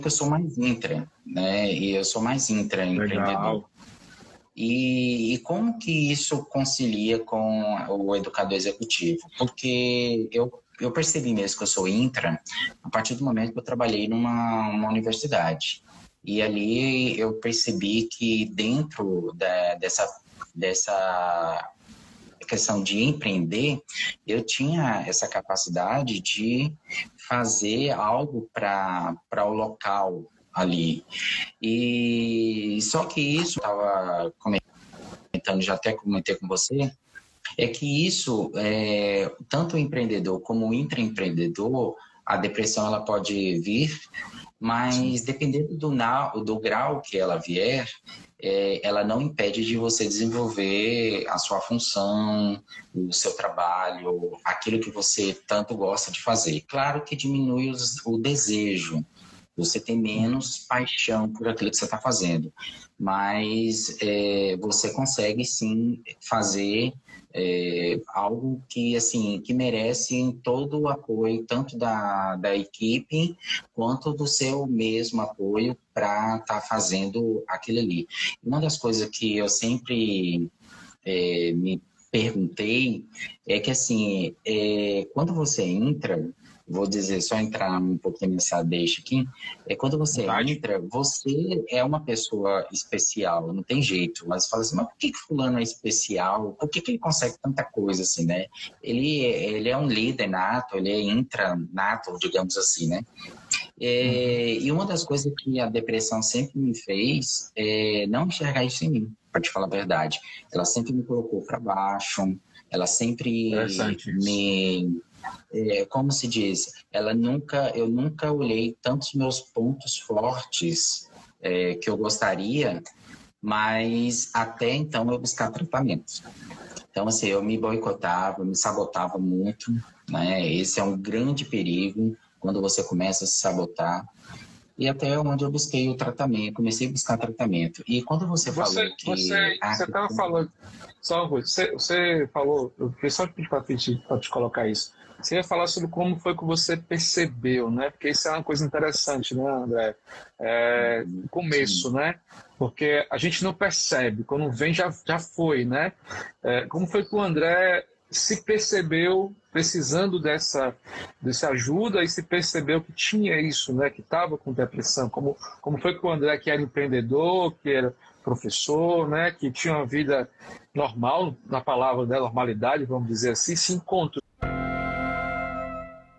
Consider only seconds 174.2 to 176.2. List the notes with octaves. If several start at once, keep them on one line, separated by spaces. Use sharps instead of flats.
F1 D2 C4 E5 F5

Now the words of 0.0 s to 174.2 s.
que eu sou mais intra, né? E eu sou mais intra empreendedor. E, e, como que isso concilia com o educador executivo? Porque eu, eu percebi mesmo que eu sou intra a partir do momento que eu trabalhei numa uma universidade. E ali eu percebi que dentro da, dessa, dessa questão de empreender, eu tinha essa capacidade de fazer algo para o local, ali. E só que isso estava comentando, já até comentei com você, é que isso, é, tanto o empreendedor como o intraempreendedor, a depressão ela pode vir, mas dependendo do, do grau que ela vier, é, ela não impede de você desenvolver a sua função, o seu trabalho, aquilo que você tanto gosta de fazer. Claro que diminui os, o desejo, você tem menos paixão por aquilo que você está fazendo, mas é, você consegue sim fazer é, algo que assim que merece todo o apoio tanto da, da equipe quanto do seu mesmo apoio para estar tá fazendo aquilo ali. Uma das coisas que eu sempre é, me perguntei é que assim é, quando você entra vou dizer, só entrar um pouquinho nessa deixa aqui, é quando você entra, você é uma pessoa especial, não tem jeito. Mas fala assim, mas por que, que fulano é especial? Por que, que ele consegue tanta coisa assim, né? Ele, ele é um líder nato, ele é intranato, digamos assim, né? É, e uma das coisas que a depressão sempre me fez é não enxergar isso em mim, para te falar a verdade. Ela sempre me colocou para baixo, ela sempre me é, como se diz, ela nunca, eu nunca olhei tantos meus pontos fortes é, que eu gostaria, mas até então eu buscar tratamento. Então, assim, eu me boicotava, me sabotava muito, né? Esse é um grande perigo quando você começa a se sabotar. E até onde eu busquei o tratamento, comecei a buscar tratamento. E quando você, você falou que. Você estava falando. Só, você, você falou, eu queria só pedir para te, te colocar isso. Você ia falar sobre como foi que você percebeu, né? Porque isso é uma coisa interessante, né, André? É, o começo, né? Porque a gente não percebe, quando vem já, já foi, né? É, como foi que o André se percebeu precisando dessa, dessa ajuda e se percebeu que tinha isso, né? Que estava com depressão. Como, como foi que o André, que era empreendedor, que era professor, né, que tinha uma vida normal, na palavra da normalidade, vamos dizer assim, se encontrou.